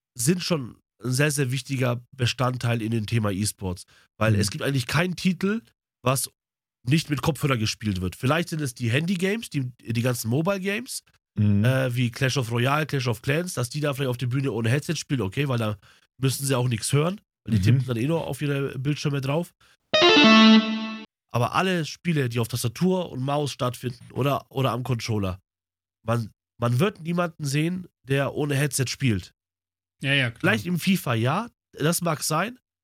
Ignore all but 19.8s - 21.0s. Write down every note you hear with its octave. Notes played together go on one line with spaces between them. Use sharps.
D#5
F4
A4
D4
A3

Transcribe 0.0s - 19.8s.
sind schon ein sehr, sehr wichtiger Bestandteil in dem Thema E-Sports, weil mhm. es gibt eigentlich keinen Titel, was nicht mit Kopfhörer gespielt wird. Vielleicht sind es die Handy-Games, die, die ganzen Mobile-Games, mhm. äh, wie Clash of Royale, Clash of Clans, dass die da vielleicht auf der Bühne ohne Headset spielen, okay, weil da müssen sie auch nichts hören, weil die mhm. tippen dann eh nur auf ihre Bildschirme drauf.